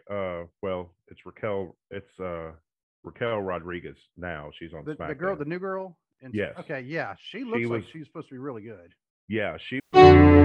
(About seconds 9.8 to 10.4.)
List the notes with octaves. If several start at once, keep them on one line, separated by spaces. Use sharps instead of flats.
F2 D3 F#4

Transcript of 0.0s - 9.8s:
Uh, well, it's Raquel. It's uh Raquel Rodriguez now. She's on the, the girl, the new girl. And yes. Okay. Yeah, she looks she like was, she's supposed to be really good. Yeah, she